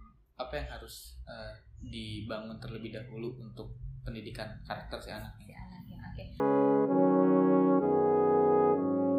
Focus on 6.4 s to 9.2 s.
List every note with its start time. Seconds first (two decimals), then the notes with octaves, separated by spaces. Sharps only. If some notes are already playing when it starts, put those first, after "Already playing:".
Already playing: C#3 G#3 C#4 G#4 B4
6.87 D#3 F#3 C#4
7.81 F#2 D#3 B3 G#4
8.75 G#2 F#3 C#4